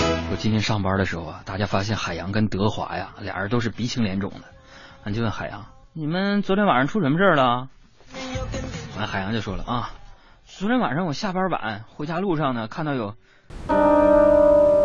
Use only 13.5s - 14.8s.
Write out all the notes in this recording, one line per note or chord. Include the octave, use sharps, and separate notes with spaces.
G3 D4 D#4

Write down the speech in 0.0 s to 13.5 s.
我今天上班的时候啊，大家发现海洋跟德华呀，俩人都是鼻青脸肿的。俺就问海洋：“你们昨天晚上出什么事儿了？”完，海洋就说了啊，昨天晚上我下班晚，回家路上呢，看到有